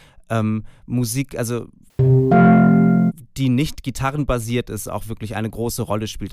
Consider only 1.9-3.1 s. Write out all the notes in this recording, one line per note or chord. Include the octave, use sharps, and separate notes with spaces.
C3
F3 A3 C4 F5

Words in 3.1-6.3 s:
die nicht gitarrenbasiert ist, auch wirklich eine große Rolle spielt.